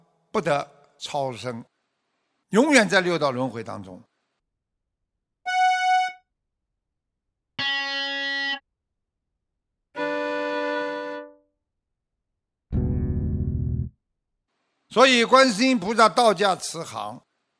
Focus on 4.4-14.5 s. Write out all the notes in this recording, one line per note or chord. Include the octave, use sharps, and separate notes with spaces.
F#5
C#4
D4 B4
E1 C#2 G2 B2